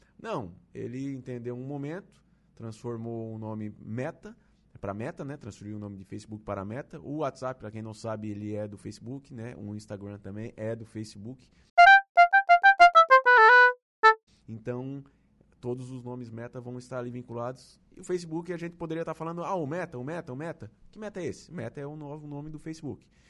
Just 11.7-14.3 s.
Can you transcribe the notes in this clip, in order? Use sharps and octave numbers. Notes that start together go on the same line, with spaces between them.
F5
G5
F5
G5
F5
G5
F5
E5
C5
B4
A4
B4
A4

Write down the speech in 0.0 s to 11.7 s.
Não, ele entendeu um momento, transformou o nome Meta, para Meta, né? Transferiu o nome de Facebook para Meta. O WhatsApp, para quem não sabe, ele é do Facebook, né? O Instagram também é do Facebook.